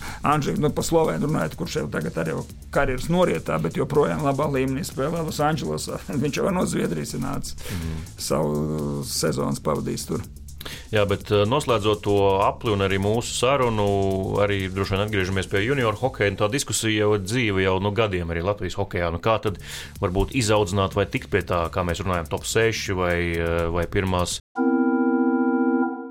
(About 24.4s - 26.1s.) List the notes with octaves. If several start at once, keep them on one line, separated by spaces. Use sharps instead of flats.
B3 C4 E4 A#4